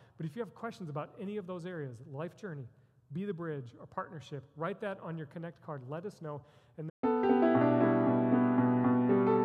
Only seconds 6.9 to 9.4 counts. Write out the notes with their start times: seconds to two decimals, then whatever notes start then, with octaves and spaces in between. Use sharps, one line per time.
7.03 B3 A4
7.23 G4
7.29 B3
7.42 E4
7.55 B2
7.61 D4
7.81 G3 E4
8.06 B2
8.32 B3
8.58 B2
8.84 B2
9.09 G3
9.27 A4